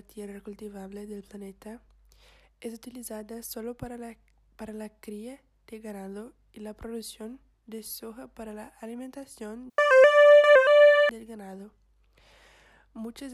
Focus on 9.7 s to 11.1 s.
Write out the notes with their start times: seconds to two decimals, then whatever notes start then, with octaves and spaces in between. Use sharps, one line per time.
9.78 D5
9.91 C5
10.04 D5
10.44 D5
10.55 C5
10.67 D5